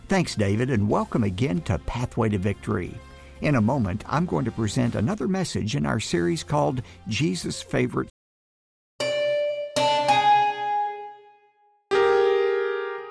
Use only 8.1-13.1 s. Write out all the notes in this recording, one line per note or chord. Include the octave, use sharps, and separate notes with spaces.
D5
D4
G#4
G4 G#4 A#4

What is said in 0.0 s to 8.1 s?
Thanks, David, and welcome again to Pathway to Victory. In a moment, I'm going to present another message in our series called Jesus' Favorite